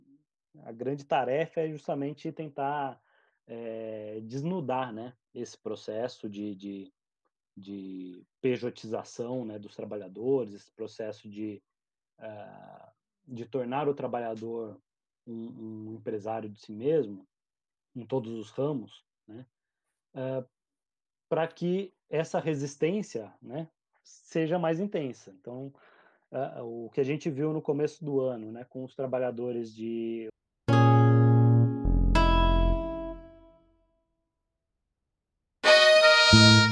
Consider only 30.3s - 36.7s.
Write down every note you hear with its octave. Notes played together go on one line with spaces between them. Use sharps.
A#2 C#4 G#4
F1
E4
F#4 D#5
A#4
A2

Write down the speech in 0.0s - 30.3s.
a grande tarefa é justamente tentar é, desnudar, né? Esse processo de, de, de pejotização né, dos trabalhadores, esse processo de, uh, de tornar o trabalhador um, um empresário de si mesmo, em todos os ramos, né, uh, para que essa resistência né, seja mais intensa. Então, uh, o que a gente viu no começo do ano, né, com os trabalhadores de,